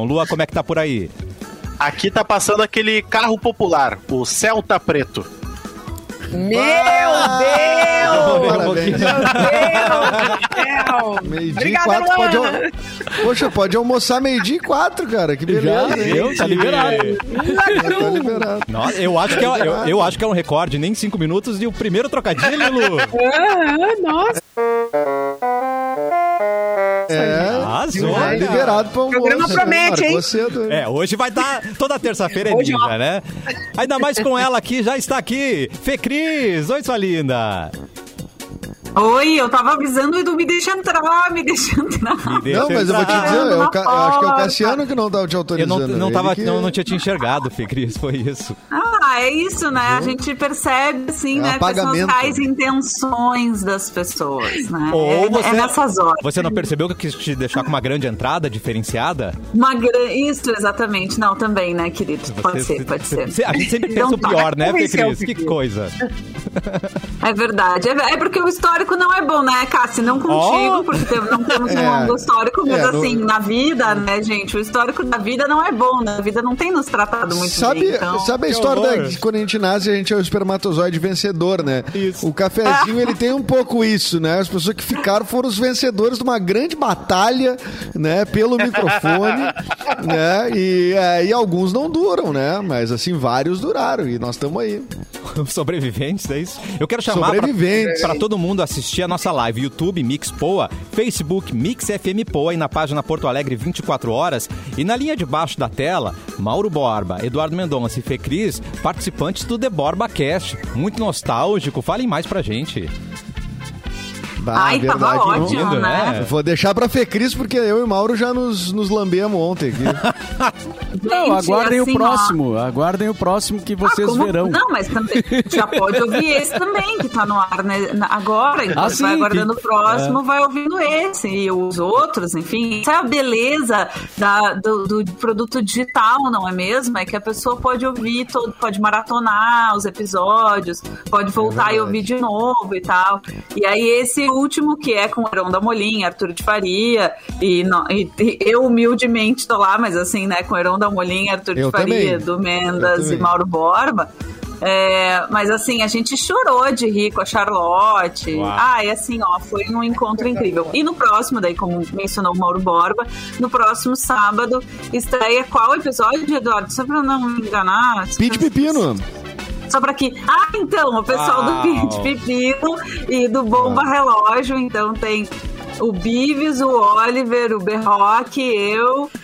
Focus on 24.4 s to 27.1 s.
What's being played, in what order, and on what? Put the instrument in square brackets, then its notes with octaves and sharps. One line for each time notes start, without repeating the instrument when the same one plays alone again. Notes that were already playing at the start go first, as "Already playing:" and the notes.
[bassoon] A#3
D3
C#3
B3
C4
D3
F4
G#3
G3